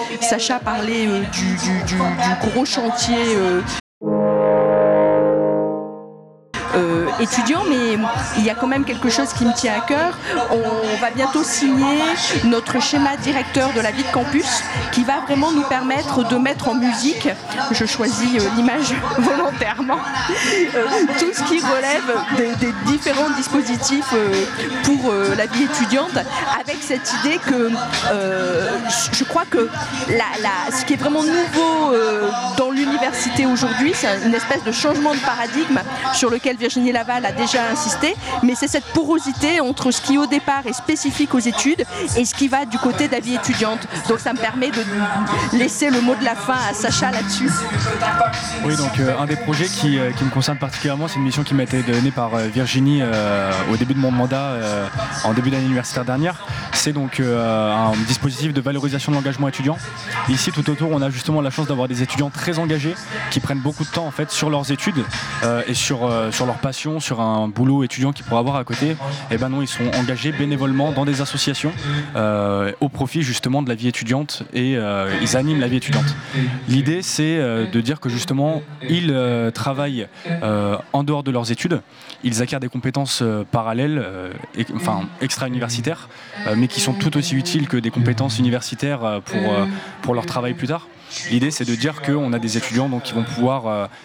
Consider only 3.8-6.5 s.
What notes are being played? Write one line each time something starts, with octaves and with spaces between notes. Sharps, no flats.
D#3 G#3 D#4 A4 C5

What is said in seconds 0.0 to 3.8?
Sacha parler du, gros chantier